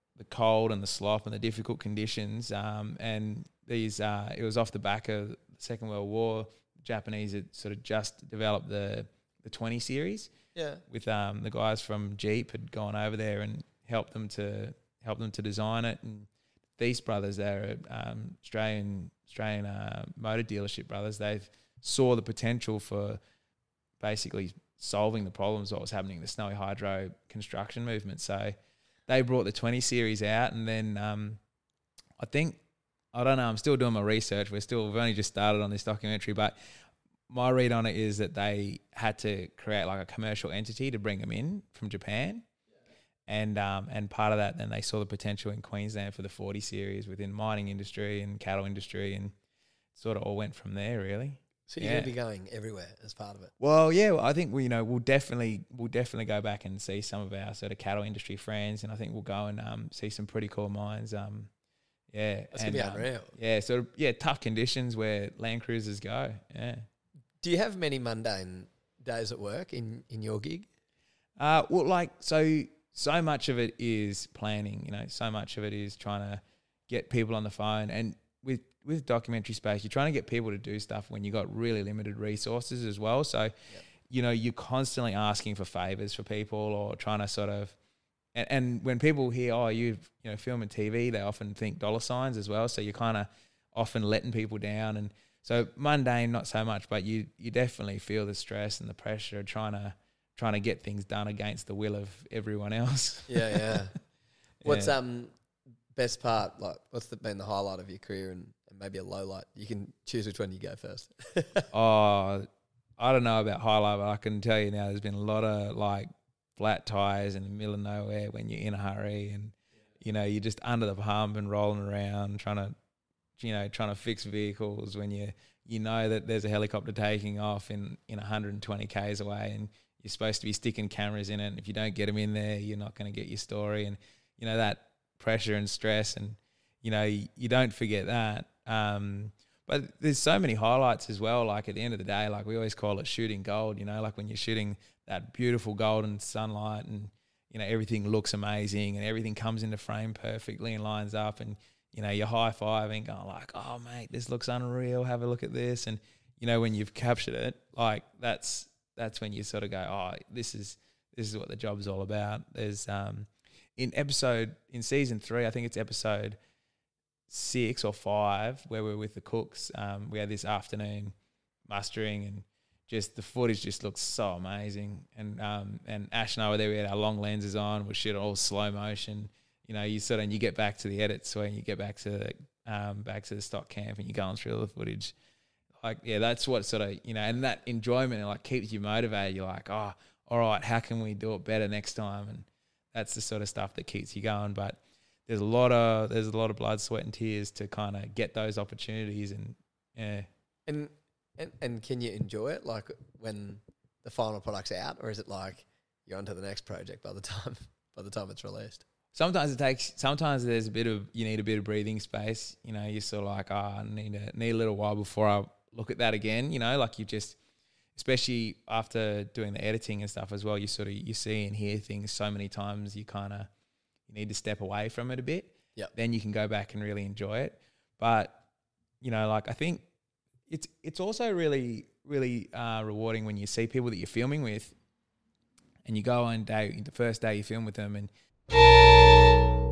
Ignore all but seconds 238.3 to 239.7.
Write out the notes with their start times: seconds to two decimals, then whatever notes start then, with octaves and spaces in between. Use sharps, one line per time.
238.53 B1 A#4 A5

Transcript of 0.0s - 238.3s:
the cold and the slop and the difficult conditions. Um, and these, uh, it was off the back of the Second World War. The Japanese had sort of just developed the the 20 series Yeah. with um, the guys from Jeep had gone over there and helped them to help them to design it. And these brothers, they're um, Australian Australian uh, motor dealership brothers. They saw the potential for basically solving the problems what was happening in the snowy hydro construction movement. So they brought the 20 series out, and then um, I think I don't know. I'm still doing my research. We're still we've only just started on this documentary, but my read on it is that they had to create like a commercial entity to bring them in from Japan. And um, and part of that, then they saw the potential in Queensland for the 40 series within mining industry and cattle industry, and sort of all went from there, really. So you're going to be going everywhere as part of it. Well, yeah, well, I think we, you know, we'll definitely, we'll definitely go back and see some of our sort of cattle industry friends, and I think we'll go and um, see some pretty cool mines. Um, yeah, That's and, to be um, unreal. Yeah, so yeah, tough conditions where Land Cruisers go. Yeah. Do you have many mundane days at work in, in your gig? Uh, well, like so, so much of it is planning. You know, so much of it is trying to get people on the phone, and with with documentary space, you're trying to get people to do stuff when you got really limited resources as well. So, you know, you're constantly asking for favors for people or trying to sort of. And, and when people hear, oh, you you know, film and TV, they often think dollar signs as well. So you're kind of often letting people down, and so mundane, not so much, but you you definitely feel the stress and the pressure of trying to trying to get things done against the will of everyone else. Yeah, yeah. What's Yeah. um best part? Like, what's the, been the highlight of your career and, and maybe a low light? You can choose which one you go first. oh, I don't know about highlight, but I can tell you now, there's been a lot of like flat tires in the middle of nowhere when you're in a hurry, and you know you're just under the pump and rolling around trying to, you know, trying to fix vehicles when you you know that there's a helicopter taking off in in 120 k's away, and you're supposed to be sticking cameras in it. And if you don't get them in there, you're not going to get your story, and you know that pressure and stress, and you know you, don't forget that. Um, but there's so many highlights as well. Like at the end of the day, like we always call it shooting gold. You know, like when you're shooting that beautiful golden sunlight and you know everything looks amazing and everything comes into frame perfectly and lines up and you know you're high fiving, going like, "Oh mate, this looks unreal. Have a look at this." And you know when you've captured it, like that's that's when you sort of go, "Oh, this is this is what the job's all about." There's um in episode in season three, I think it's episode six or five where we are with the cooks. Um, we had this afternoon mustering and just the footage just looks so amazing. And um, and Ash and I were there. We had our long lenses on. We shot all slow motion. You know, you sort of and you get back to the edits when you get back to the, um, back to the stock camp and you're going through all the footage. Like yeah, that's what sort of you know, and that enjoyment like keeps you motivated. You're like, oh, all right, how can we do it better next time? And that's the sort of stuff that keeps you going. But there's a lot of there's a lot of blood, sweat, and tears to kind of get those opportunities, and yeah. And and and can you enjoy it like when the final product's out, or is it like you're on to the next project by the time by the time it's released? Sometimes it takes. Sometimes there's a bit of you need a bit of breathing space. You know, you're sort of like, oh, I need a need a little while before I look at that again. You know, like you just, especially after doing the editing and stuff as well. You sort of you see and hear things so many times. You kind of you need to step away from it a bit. Yeah. Then you can go back and really enjoy it. But you know, like I think it's it's also really really uh, rewarding when you see people that you're filming with, and you go on day the first day you film with them, and